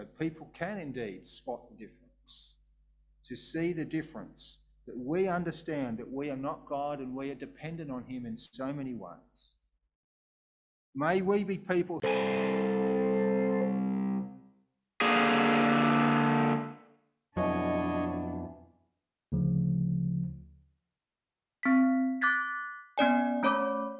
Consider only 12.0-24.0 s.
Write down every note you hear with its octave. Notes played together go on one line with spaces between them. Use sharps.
C2 A4 C5 G#5
D3 A#3 G#4
F2 B2 E3 F#3 D4 C#5 D#5 C#6
D2 C#3 F3
C4 B6
D6 F#6 G#6 A6 B6
B3 C#4 D5 G#5
A3 C#4 C#5 B5 D6 G6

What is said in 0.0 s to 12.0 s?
people can indeed spot the difference, to see the difference that we understand that we are not God and we are dependent on Him in so many ways. May we be people